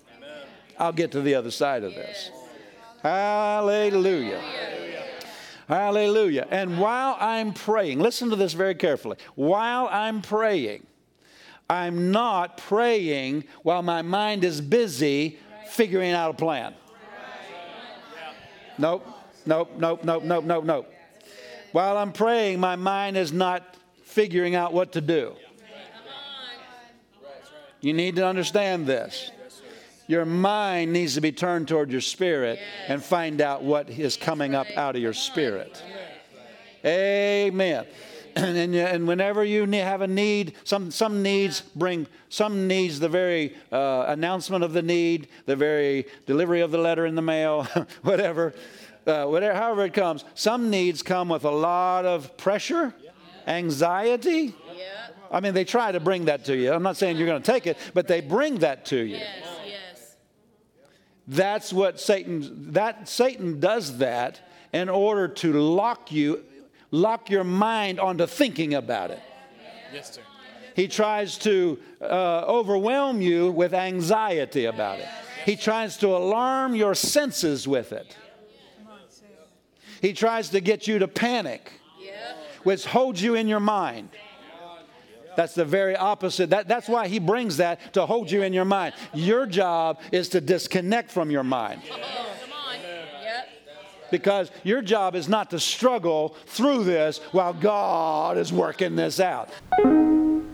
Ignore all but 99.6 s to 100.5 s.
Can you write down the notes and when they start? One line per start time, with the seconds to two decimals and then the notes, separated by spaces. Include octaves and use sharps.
99.72 F#5
99.78 G#4
99.84 C4
99.90 D#4